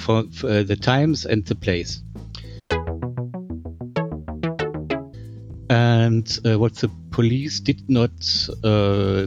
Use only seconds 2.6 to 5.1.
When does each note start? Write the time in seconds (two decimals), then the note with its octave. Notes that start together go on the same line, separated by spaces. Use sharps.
2.70 E2 G#4 B4
2.87 E2
3.02 B2
3.17 B2
3.34 F#3
3.50 E2
3.65 E2
3.81 B2
3.96 E3 A4 C#5
4.12 D#2
4.28 D#2
4.43 E3
4.59 D#2 F#4 A4
4.74 D#2
4.90 C#3 E4 G#4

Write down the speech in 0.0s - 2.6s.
for uh, the times and the place.